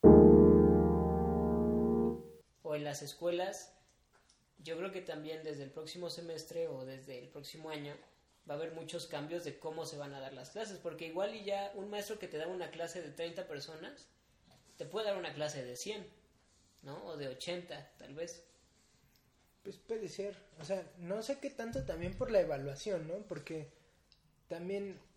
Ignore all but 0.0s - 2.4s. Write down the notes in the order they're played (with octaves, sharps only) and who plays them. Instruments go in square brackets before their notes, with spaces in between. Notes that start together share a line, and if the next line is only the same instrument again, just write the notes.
[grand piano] D#2 D#3 F3 G#3 A3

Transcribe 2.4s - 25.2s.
O en las escuelas yo creo que también desde el próximo semestre o desde el próximo año va a haber muchos cambios de cómo se van a dar las clases, porque igual y ya un maestro que te da una clase de 30 personas, te puede dar una clase de 100, ¿no? O de 80, tal vez. Pues puede ser, o sea, no sé qué tanto también por la evaluación, ¿no? Porque también,